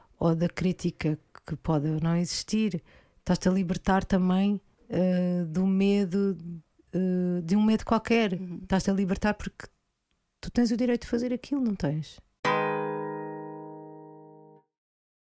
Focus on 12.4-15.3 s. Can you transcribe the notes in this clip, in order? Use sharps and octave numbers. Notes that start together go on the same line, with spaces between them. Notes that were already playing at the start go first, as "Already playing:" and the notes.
D#3 G#3 B4